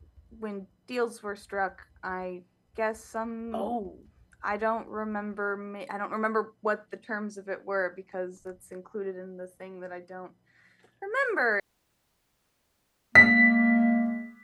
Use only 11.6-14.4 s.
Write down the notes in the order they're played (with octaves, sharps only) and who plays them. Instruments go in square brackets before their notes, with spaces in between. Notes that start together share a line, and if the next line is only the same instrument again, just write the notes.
[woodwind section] G#3 A#3 [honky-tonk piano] B6